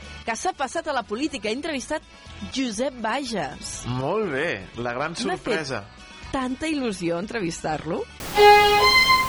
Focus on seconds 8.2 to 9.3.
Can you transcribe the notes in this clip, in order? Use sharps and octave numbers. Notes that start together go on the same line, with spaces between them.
G#4
C6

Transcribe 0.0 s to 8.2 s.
que s'ha passat a la política. He entrevistat Josep Bages. Molt bé, la gran sorpresa. tanta il·lusió entrevistar-lo.